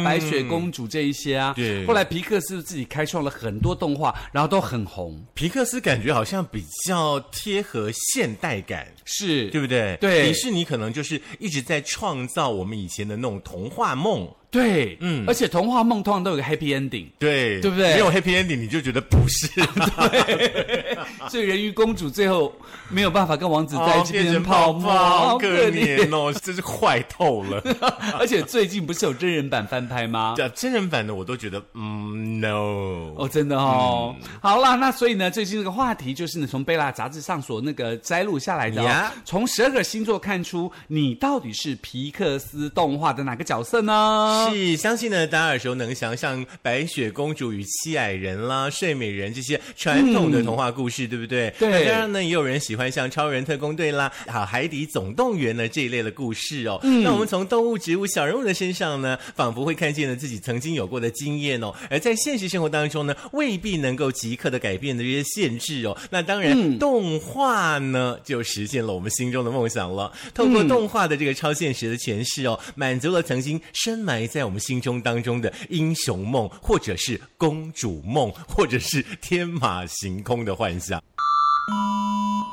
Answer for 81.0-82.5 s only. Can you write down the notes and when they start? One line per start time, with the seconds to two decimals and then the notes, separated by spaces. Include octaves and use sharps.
81.18 D6 E6 F6
81.68 G#3 B5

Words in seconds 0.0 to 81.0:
白雪公主这一些啊。对。后来皮克斯自己开创了很多动画，然后都很红，皮克斯感觉好像比较贴合现代感，是。对不对？对。迪士尼可能就是一直在创造我们以前的那种童话幻梦。对，嗯而且童话梦通常都有个 happy ending。对对不对没有 happy ending，你就觉得不是，所以人鱼公主最后没有办法跟王子在一起，哦变成成泡沫，好好可怜哦，真是坏透了。而且最近不是有真人版翻拍吗？对啊，真人版的我都觉得，嗯，no，哦，真的哦。嗯好啦，那所以呢，最近这个话题就是呢，从贝拉杂志上所那个摘录下来的、从十二个星座看出你到底是皮克斯动画的哪个角色呢？是，相信呢，大家耳熟能详，像白雪公主与七矮人啦、睡美人这些传统的童话故事，对不对？对那当然呢，也有人喜欢像超人特工队啦、好海底总动员呢这一类的故事哦。那我们从动物、植物、小人物的身上呢，仿佛会看见了自己曾经有过的经验哦，而在现实生活当中呢，未必能够即刻的改变的这些限制哦。那当然，动画呢，就实现了我们心中的梦想了。透过动画的这个超现实的诠释哦，满足了曾经深埋在在我们心中当中的英雄梦，或者是公主梦，或者是天马行空的幻想。